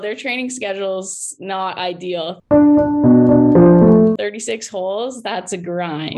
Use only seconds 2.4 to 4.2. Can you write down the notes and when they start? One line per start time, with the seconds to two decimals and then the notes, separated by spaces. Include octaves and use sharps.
2.51 D4
2.77 D4
3.03 B2
3.29 D4
3.55 F3
3.81 A3